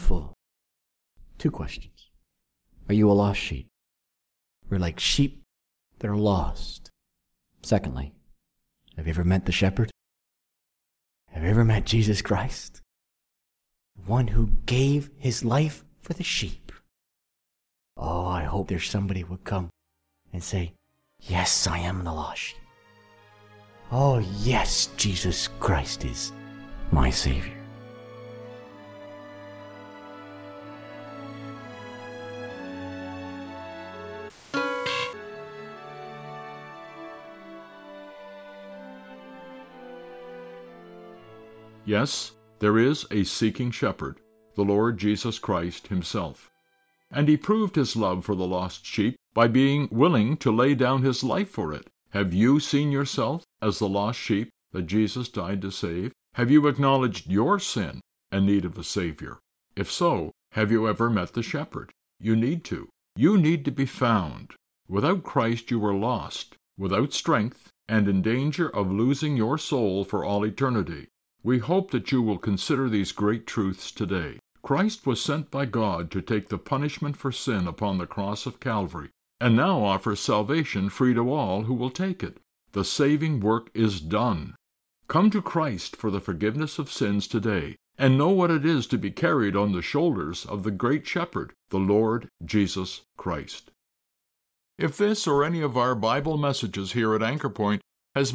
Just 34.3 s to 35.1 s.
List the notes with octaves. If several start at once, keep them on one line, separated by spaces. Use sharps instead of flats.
C#4 B4
C5 C#5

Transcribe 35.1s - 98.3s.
Yes, there is a seeking shepherd, the Lord Jesus Christ himself. And he proved his love for the lost sheep by being willing to lay down his life for it. Have you seen yourself as the lost sheep that Jesus died to save? Have you acknowledged your sin and need of a Savior? If so, have you ever met the shepherd? You need to. You need to be found. Without Christ, you are lost, without strength, and in danger of losing your soul for all eternity. We hope that you will consider these great truths today. Christ was sent by God to take the punishment for sin upon the cross of Calvary, and now offers salvation free to all who will take it. The saving work is done. Come to Christ for the forgiveness of sins today, and know what it is to be carried on the shoulders of the great Shepherd, the Lord Jesus Christ. If this or any of our Bible messages here at Anchor Point has